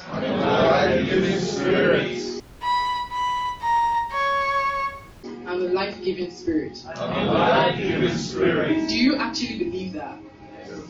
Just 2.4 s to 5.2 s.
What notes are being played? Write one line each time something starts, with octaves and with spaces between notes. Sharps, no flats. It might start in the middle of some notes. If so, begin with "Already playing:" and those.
B5
B5
A#5
C#5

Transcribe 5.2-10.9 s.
I'm a life giving spirit. I'm a life-giving spirit. Do you actually believe that?